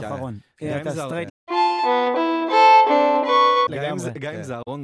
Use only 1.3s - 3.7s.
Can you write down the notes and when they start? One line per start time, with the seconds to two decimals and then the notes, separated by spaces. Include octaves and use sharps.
1.49 F4 A5
1.85 B3
2.16 E4
2.49 A4 C5
2.87 C4 D4
3.25 B4 C#6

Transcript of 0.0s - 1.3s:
כן. ארון. אתה סטרייט